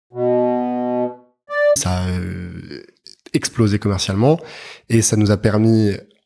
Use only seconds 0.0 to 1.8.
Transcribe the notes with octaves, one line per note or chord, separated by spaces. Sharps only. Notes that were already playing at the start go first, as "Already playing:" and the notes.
B2
D5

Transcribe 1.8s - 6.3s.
Ça a euh, explosé commercialement et ça nous a permis